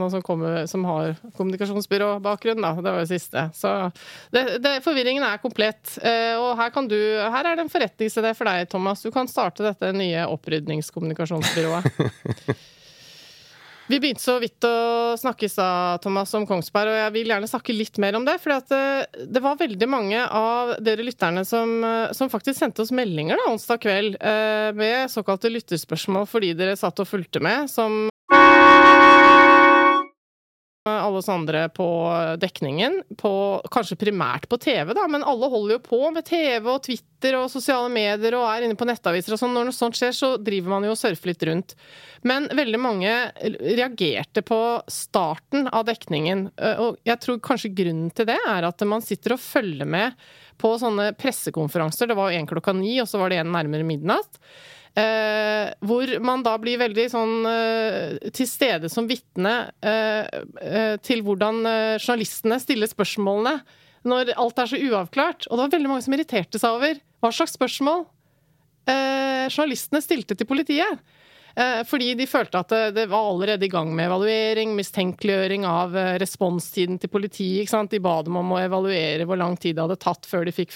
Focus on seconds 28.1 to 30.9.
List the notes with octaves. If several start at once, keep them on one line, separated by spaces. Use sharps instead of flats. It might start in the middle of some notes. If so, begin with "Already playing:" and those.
C#4 D#4 F4 F#4 C#6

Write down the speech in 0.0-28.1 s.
nå som, kommer, som har kommunikasjonsbyråbakgrunn, da. Det var jo siste. Så det, det, forvirringen er komplett. Eh, og her kan du Her er det en forretningsidé for deg, Thomas. Du kan starte dette nye opprydningskommunikasjonsbyrået. Vi begynte så vidt å snakke i Thomas, om Kongsberg, og jeg vil gjerne snakke litt mer om det. For det, det var veldig mange av dere lytterne som, eh, som faktisk sendte oss meldinger da, onsdag kveld eh, med såkalte lytterspørsmål fordi dere satt og fulgte med, som